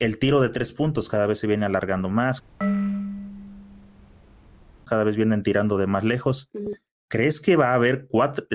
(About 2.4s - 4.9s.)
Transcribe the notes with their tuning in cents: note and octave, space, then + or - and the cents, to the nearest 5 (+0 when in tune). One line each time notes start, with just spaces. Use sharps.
G3 +30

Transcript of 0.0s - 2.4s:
el tiro de tres puntos cada vez se viene alargando más,